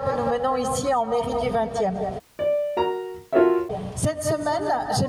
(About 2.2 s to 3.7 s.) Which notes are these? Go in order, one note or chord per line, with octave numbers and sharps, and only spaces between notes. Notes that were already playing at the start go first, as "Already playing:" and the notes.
D5
F#4 A#4 A#5
F4 F#4 A4 A#4 C#5 E5